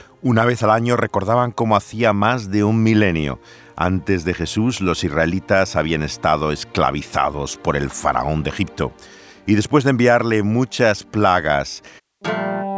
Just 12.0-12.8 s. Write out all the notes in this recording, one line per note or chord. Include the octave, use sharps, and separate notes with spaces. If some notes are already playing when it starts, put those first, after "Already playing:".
A#2 F3 G3 A3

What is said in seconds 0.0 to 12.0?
Una vez al año recordaban cómo hacía más de un milenio. Antes de Jesús los israelitas habían estado esclavizados por el faraón de Egipto. Y después de enviarle muchas plagas,